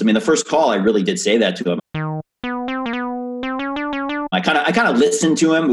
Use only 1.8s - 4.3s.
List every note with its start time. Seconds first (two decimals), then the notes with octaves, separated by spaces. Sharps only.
1.94 D#3
2.44 B3
2.68 C4
2.86 A#3
2.93 B3
3.43 C4
3.59 C#4
3.76 D4
3.93 C#4
4.09 D4